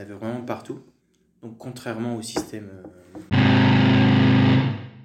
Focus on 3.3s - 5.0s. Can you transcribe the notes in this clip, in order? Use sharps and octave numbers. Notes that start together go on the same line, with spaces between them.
G#2 C3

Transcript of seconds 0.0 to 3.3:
avait vraiment partout. Donc, contrairement aux systèmes,